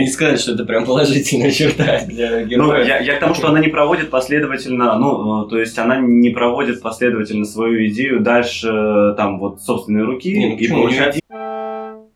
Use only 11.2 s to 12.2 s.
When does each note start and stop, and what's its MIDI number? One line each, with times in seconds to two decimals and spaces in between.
11.32 12.06 57
11.32 11.89 76
11.32 11.89 79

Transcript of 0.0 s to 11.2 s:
не сказать, что это прям положительная черта для Ну, героя. я, я к тому, что она не проводит последовательно, ну, э, то есть она не проводит последовательно свою идею дальше, э, там, вот, собственной руки, Не, ну и получается...